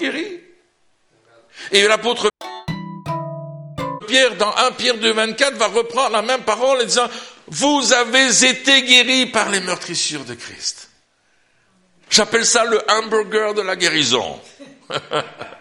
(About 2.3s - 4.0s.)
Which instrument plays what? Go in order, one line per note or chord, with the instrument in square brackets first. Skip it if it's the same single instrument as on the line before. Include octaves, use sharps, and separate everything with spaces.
[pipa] A3 F#4
[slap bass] E3 G3 D4 [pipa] B5
[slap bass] D3 E3 [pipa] E4 D#5
[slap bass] C#3 E3 [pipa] B4 C5 D5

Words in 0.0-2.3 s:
guéris. Et l'apôtre